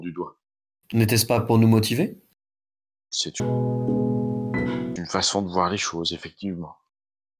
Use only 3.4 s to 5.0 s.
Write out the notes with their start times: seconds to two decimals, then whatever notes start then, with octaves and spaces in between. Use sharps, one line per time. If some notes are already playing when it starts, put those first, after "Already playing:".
Already playing: B2 G#3 B3
3.88 B2 G#3 B3
4.54 C#3 F#3 B3 E4 B6